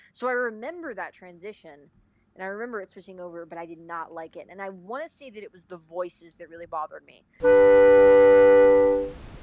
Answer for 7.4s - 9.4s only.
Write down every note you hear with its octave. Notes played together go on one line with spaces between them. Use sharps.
D4 G4 B4